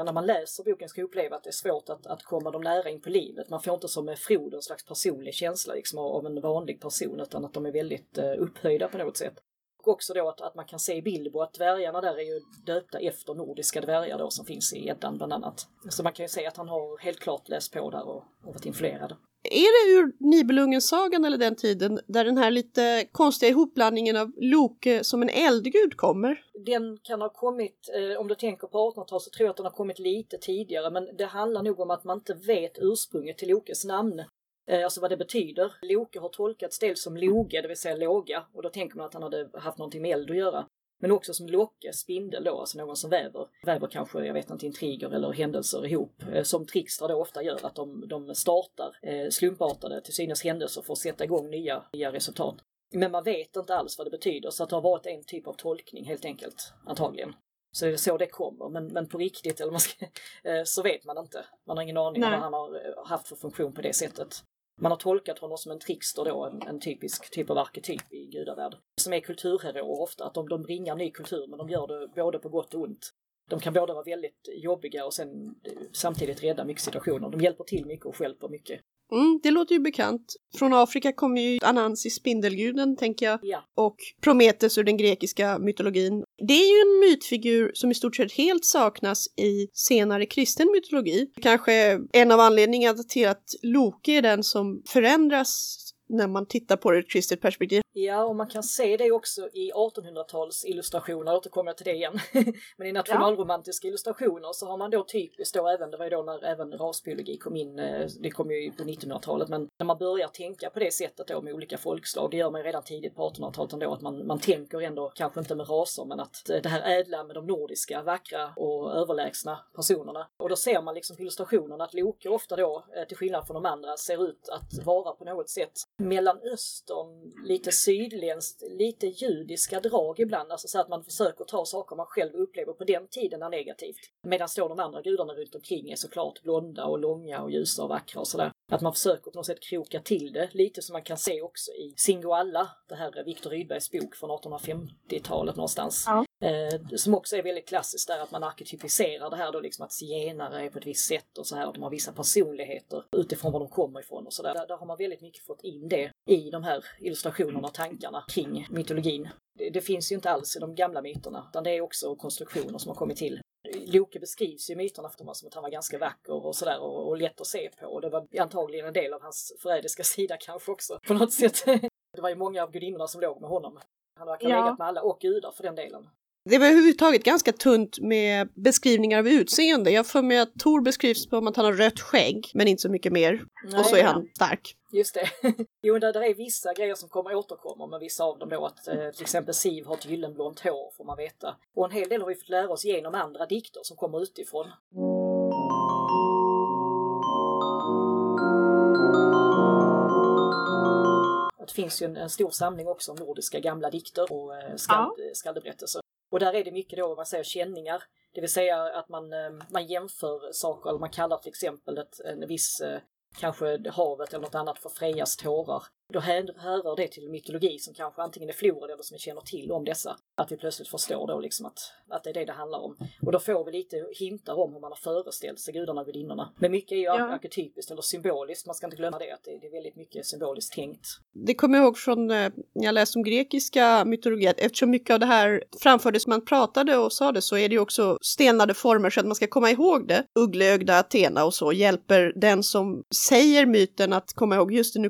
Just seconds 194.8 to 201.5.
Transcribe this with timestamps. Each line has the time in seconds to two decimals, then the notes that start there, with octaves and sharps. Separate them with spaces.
194.94 F#3 A#3 C#4
195.51 C3 F3 G#3 C4 A#5
195.70 C6
195.89 C#6
196.08 F#3 A#3 C#4 F#4 A#5
196.66 C3 F#3 C4 F#4
197.23 D#3 A#3 C#4 F#4 C6
197.61 D#6
197.80 A#2 F#3 A#3 D#4 F#4 D#6
198.38 F#3 A#3 C#4 F4 F6
198.95 C3 F#3 C4 D#4 F#4 F6
199.14 D#6
199.33 C6
199.52 C3 D#3 F#3 A#3 F4 C#6
199.81 C#6
200.09 F3 A#3 C#4 F#4 C6
200.24 C#6
200.37 D#6
200.52 F6
200.66 C3 F#3 A#3 F4 D#6
200.85 C#6
201.05 C6
201.24 C#6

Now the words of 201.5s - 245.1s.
Det finns ju en, en stor samling också av nordiska gamla dikter och eh, skald, ja. skaldeberättelser. Och där är det mycket då, man säger, känningar. Det vill säga att man, eh, man jämför saker, eller man kallar till exempel ett, en viss eh, kanske havet eller något annat för Frejas tårar. Då härrör det till mytologi som kanske antingen är förlorad eller som vi känner till om dessa. Att vi plötsligt förstår då liksom att, att det är det det handlar om. Och då får vi lite hintar om hur man har föreställt sig gudarna och gudinnorna. Men mycket är ju ja. arketypiskt eller symboliskt, man ska inte glömma det, att det, är väldigt mycket symboliskt tänkt. Det kommer jag ihåg från när eh, jag läste om grekiska mytologi, att eftersom mycket av det här framfördes, man pratade och sa det, så är det ju också stenade former så att man ska komma ihåg det. Uggleögda Athena och så hjälper den som säger myten att komma ihåg, just det, nu